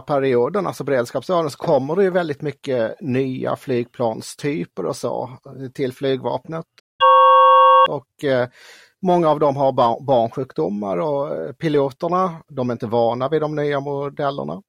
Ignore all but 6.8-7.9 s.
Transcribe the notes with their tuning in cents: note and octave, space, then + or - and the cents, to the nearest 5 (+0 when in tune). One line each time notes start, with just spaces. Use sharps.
C5 +0 A#5 +0 C#6 +0